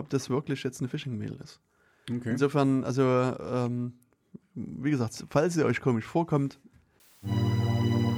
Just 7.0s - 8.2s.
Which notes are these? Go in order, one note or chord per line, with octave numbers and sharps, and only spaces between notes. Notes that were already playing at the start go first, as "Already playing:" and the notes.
G2 A#2 B5